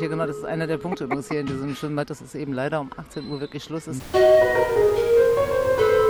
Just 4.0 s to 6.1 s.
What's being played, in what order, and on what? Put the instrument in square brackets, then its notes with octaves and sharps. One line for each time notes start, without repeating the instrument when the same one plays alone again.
[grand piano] F#4 [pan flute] D#5
[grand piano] B4
A#4
G#4
[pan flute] A#4
[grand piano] C5
C#5
C5
C5
[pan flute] A4 [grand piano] B4
[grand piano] C5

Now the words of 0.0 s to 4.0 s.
Hier genau, das ist einer der Punkte übrigens hier in diesem Schwimmbad, dass es eben leider um 18 Uhr wirklich Schluss ist.